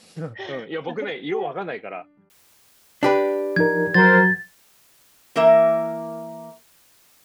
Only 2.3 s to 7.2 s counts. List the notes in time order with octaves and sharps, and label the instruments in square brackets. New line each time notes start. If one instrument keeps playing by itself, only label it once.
[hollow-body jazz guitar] D4 G4 B4
[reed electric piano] F3 D#4 A#4 [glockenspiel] G#6
[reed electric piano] F3 F#3 F#4 [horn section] A#4 C5 [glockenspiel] A6
[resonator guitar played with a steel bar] E3 A#3 A#4 E5